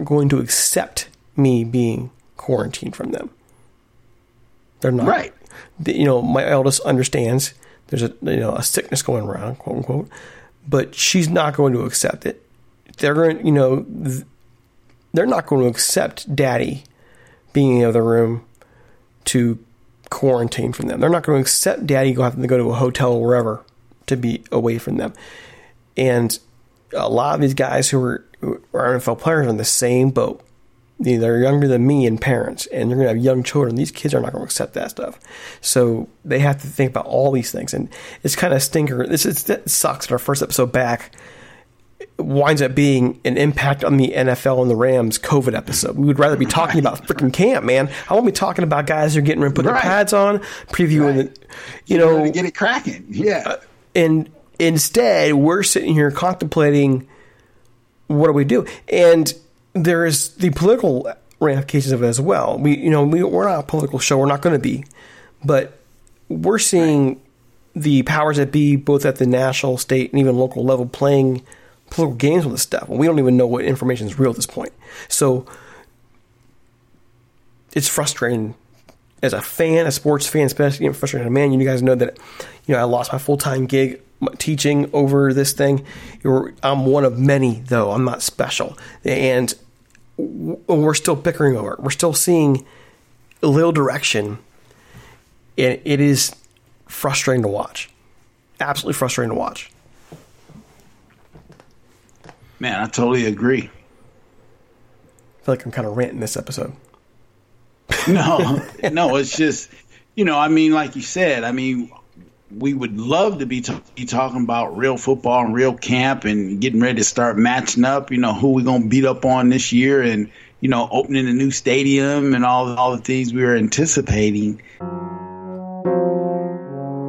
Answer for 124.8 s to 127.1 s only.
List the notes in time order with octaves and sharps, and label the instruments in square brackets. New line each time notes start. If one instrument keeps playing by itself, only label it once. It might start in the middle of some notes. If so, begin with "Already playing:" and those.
Already playing: [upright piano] F#2 [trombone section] F3
[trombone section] F#3
[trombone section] F3 [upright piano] F#3 C4 F4 C5
[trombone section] C#3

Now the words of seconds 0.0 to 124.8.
going to accept me being quarantined from them they're not Right. You know my eldest understands there's a you know a sickness going around quote unquote but she's not going to accept it they're going you know they're not going to accept daddy being in the other room to quarantine from them. They're not going to accept daddy have to go to a hotel or wherever to be away from them. And a lot of these guys who are, who are NFL players are in the same boat. They- They're younger than me and parents, and they're going to have young children. These kids are not going to accept that stuff. So they have to think about all these things. And it's kind of stinker. This is, it sucks. Our first episode back winds up being an impact on the NFL and the Rams COVID episode. We would rather be talking about freaking camp, man. I won't be talking about guys who are getting ready to put their pads on, previewing Right. the, you know, get it cracking. Yeah. Uh, and instead we're sitting here contemplating what do we do and there is the political ramifications of it as well we you know we, we're not a political show we're not going to be but we're seeing the powers that be both at the national state and even local level playing political games with this stuff and we don't even know what information is real at this point so it's frustrating as a fan, a sports fan, especially I'm frustrated as a man. You guys know that you know I lost my full time gig teaching over this thing. I'm one of many, though. I'm not special, and we're still bickering over it. We're still seeing a little direction, and it is frustrating to watch. Absolutely frustrating to watch. Man, I totally agree. I feel like I'm kind of ranting this episode. No, no, it's just, you know, I mean, like you said, I mean, we would love to be, t- be talking about real football and real camp and getting ready to start matching up, you know, who we're going to beat up on this year and, you know, opening a new stadium and all, all the things we were anticipating.